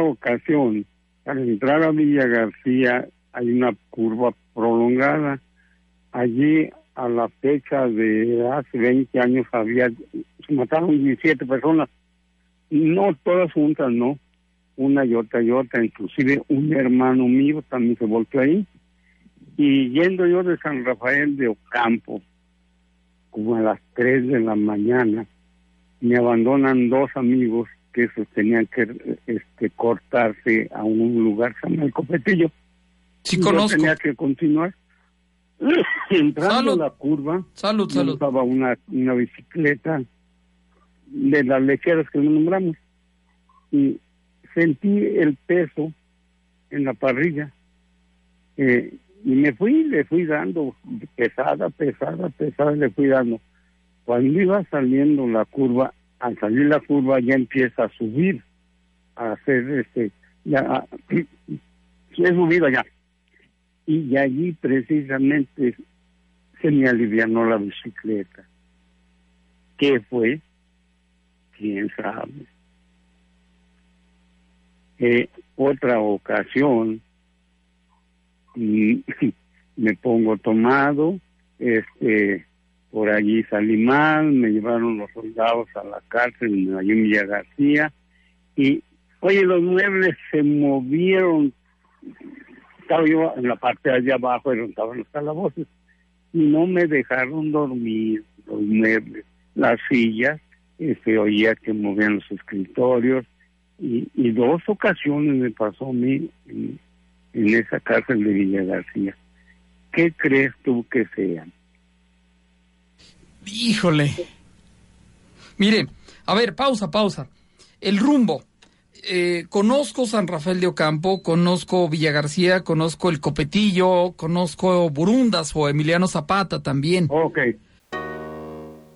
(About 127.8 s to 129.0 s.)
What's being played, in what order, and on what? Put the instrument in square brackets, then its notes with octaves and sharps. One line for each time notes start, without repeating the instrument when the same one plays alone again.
[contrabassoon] D#2 [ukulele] F#4 D#5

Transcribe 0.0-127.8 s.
ocasión, al entrar a Villa García, hay una curva prolongada. Allí, a la fecha de hace 20 años, había, se mataron 17 personas. No todas juntas, no. Una y otra y otra. Inclusive un hermano mío también se volvió ahí. Y yendo yo de San Rafael de Ocampo, como a las 3 de la mañana, me abandonan dos amigos que esos tenían que este, cortarse a un lugar se llama el Copetillo. Sí, Yo conozco. tenía que continuar. Entrando Salud. a la curva, Salud, salud. una, una bicicleta de las lecheras que nombramos y sentí el peso en la parrilla eh, y me fui, le fui dando pesada, pesada, pesada, le fui dando. Cuando iba saliendo la curva, al salir la curva ya empieza a subir, a hacer este, ya, he subido ya. Y allí precisamente se me alivianó la bicicleta. ¿Qué fue? ¿Quién sabe? Eh, otra ocasión, me pongo tomado, este, por allí salí mal, me llevaron los soldados a la cárcel en Villa García, y, oye, los muebles se movieron, estaba yo en la parte de allá abajo, donde estaban los calabozos, y no me dejaron dormir los muebles, las sillas, se oía que movían los escritorios, y, y dos ocasiones me pasó a mí en, esa cárcel de Villa García. ¿Qué crees tú que sean? Híjole. Mire, a ver, pausa, pausa. El rumbo. Eh, conozco San Rafael de Ocampo, conozco Villa García, conozco El Copetillo, conozco Burundas o Emiliano Zapata también. Ok,